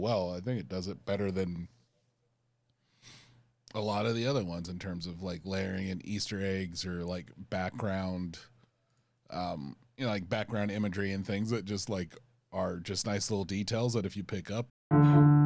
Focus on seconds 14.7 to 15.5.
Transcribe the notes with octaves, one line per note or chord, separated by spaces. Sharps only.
D3
D3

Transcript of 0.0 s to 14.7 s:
well. I think it does it better than a lot of the other ones in terms of like layering in Easter eggs or like background, um, you know, like background imagery and things that just like are just nice little details that if you pick up,